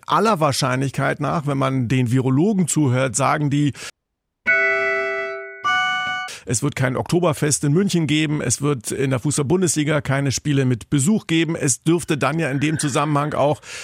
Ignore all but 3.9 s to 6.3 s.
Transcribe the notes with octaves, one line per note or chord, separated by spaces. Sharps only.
G4 E5 F#6 B6 C#7
F#5 D6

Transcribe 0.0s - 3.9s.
Aller Wahrscheinlichkeit nach, wenn man den Virologen zuhört, sagen die,